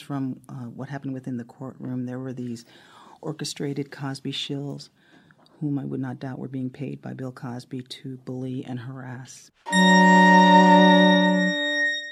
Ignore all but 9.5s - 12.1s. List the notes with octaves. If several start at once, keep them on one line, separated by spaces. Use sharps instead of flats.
F#3 D4 A#5 A#6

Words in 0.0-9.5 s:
from uh, what happened within the courtroom there were these orchestrated cosby shills whom i would not doubt were being paid by bill cosby to bully and harass